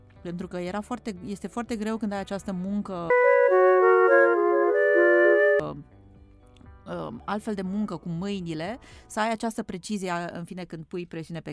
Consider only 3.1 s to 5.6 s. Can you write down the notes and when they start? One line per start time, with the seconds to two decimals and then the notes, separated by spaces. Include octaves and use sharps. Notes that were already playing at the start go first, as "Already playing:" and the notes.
Already playing: B4
3.22 C#5
3.50 F#4
3.80 A#4
4.08 F4 C#5
4.36 G#4
4.52 C#5
4.66 B4
4.72 D5
4.94 F4
5.23 G#4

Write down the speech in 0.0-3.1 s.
pentru că era foarte, este foarte greu când ai această muncă